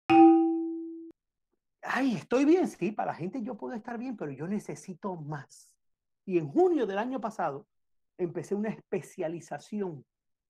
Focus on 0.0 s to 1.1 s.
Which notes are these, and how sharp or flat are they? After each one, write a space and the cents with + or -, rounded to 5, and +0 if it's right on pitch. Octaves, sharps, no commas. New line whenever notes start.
E4 +0 G5 +0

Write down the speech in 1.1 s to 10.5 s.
Ay, estoy bien, sí, para la gente yo puedo estar bien, pero yo necesito más. Y en junio del año pasado empecé una especialización